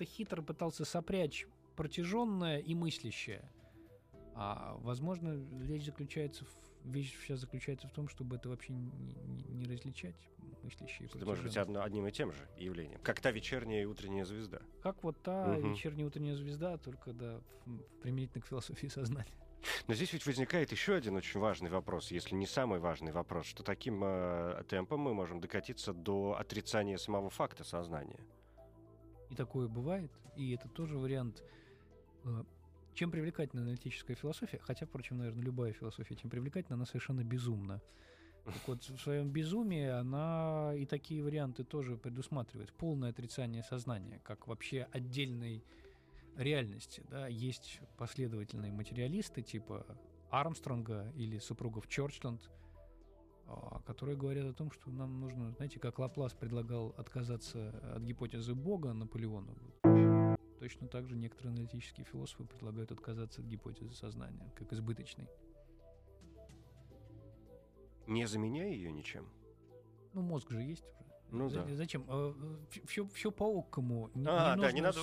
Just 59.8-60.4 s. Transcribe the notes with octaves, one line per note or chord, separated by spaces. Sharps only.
A2 E3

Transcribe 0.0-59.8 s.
хитро пытался сопрячь протяженное и мыслящее. А возможно, речь заключается в, вещь вся заключается в том, чтобы это вообще не, не, не различать мыслящие. Это может быть одно, одним и тем же явлением. Как та вечерняя и утренняя звезда. Как вот та угу. вечерняя и утренняя звезда, только да, применительно к философии сознания. Но здесь ведь возникает еще один очень важный вопрос, если не самый важный вопрос, что таким э, темпом мы можем докатиться до отрицания самого факта сознания. И такое бывает, и это тоже вариант э, чем привлекательна аналитическая философия, хотя, впрочем, наверное, любая философия, чем привлекательна, она совершенно безумна. Так вот, в своем безумии она и такие варианты тоже предусматривает. Полное отрицание сознания, как вообще отдельной реальности. Да? Есть последовательные материалисты типа Армстронга или супругов Чорчленд, а, которые говорят о том, что нам нужно, знаете, как Лаплас предлагал отказаться от гипотезы Бога Наполеону,